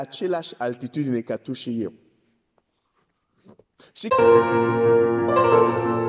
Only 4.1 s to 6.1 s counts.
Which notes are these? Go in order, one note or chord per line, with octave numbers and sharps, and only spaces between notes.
C5
A#2 A#4
A#2
A#2
A#2
A#2
A#2
A#2
D5
A#2 C5
A#4
A#2 A4
A#2
A#2